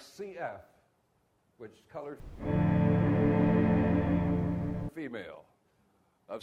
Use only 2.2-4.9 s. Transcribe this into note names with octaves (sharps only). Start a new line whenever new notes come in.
F2 A2 D3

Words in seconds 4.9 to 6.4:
female, of